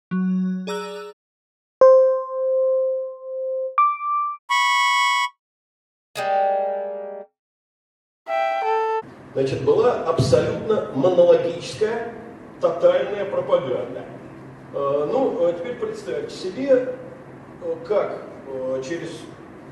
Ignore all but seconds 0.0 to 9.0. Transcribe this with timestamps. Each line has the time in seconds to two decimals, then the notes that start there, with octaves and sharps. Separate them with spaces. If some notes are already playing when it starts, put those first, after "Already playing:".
0.11 F#3
0.67 G#4 D5 A#5 E6 F#6
1.81 C5
3.78 D6
4.50 B5 C#6
6.16 G3 G#3 A#3
8.28 E5 G5
8.65 A4